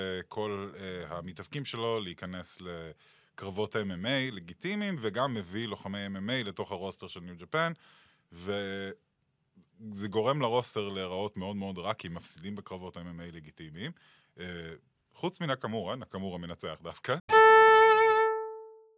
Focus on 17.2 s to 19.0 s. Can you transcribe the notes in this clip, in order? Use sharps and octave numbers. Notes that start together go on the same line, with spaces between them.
A4